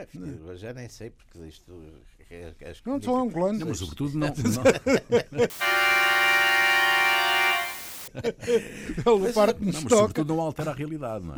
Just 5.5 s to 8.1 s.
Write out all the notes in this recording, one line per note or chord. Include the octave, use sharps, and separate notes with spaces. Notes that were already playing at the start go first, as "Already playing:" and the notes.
F4 F#4 D5 G5 A#5 C6